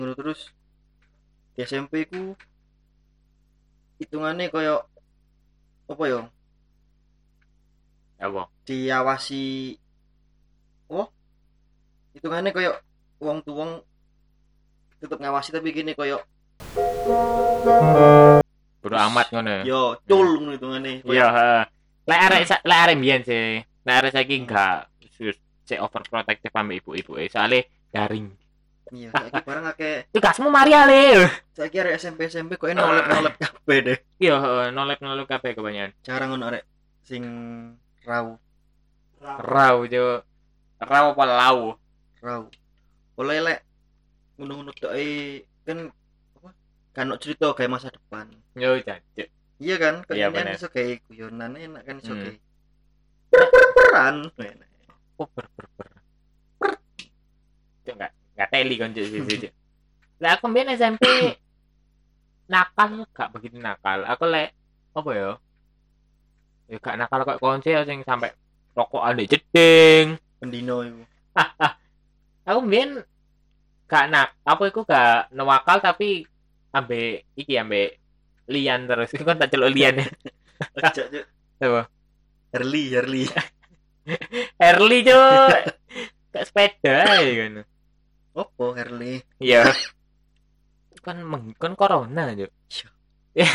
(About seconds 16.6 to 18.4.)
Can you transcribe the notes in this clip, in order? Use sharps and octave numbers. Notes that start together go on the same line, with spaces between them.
G#4 B4 F5
A#3 G#4 B4 F5
G#4 B4 F5
A#3 G#4 B4 F5
D#3
D3 B4 D5 F5
B4 D5 F5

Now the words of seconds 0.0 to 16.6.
ngono terus. Di SMP ku hitungannya kayak apa ya? Apa? diawasi hitungannya kayak uang tuang tetep ngawasi tapi gini kayak